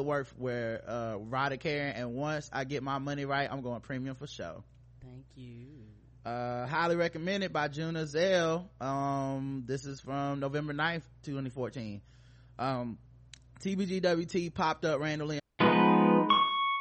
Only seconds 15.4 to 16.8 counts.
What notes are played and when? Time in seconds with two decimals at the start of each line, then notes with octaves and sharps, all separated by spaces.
15.60 F3 G#3 B3 D#4 B4
16.30 C#6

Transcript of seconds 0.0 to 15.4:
work where, uh, Rod Karen, and once I get my money right, I'm going premium for show. thank you Uh, highly recommended by Juna Zell. Um, this is from November 9th, 2014. Um, TBGWT popped up randomly